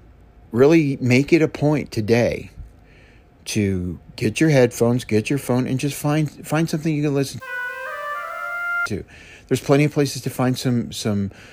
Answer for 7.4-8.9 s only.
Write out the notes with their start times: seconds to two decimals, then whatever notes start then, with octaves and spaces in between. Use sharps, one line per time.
7.41 C5
7.47 B4
7.69 C5
7.86 D#5
7.91 D5
8.15 F5
8.23 E5
8.31 F5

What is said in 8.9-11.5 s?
to. There's plenty of places to find some some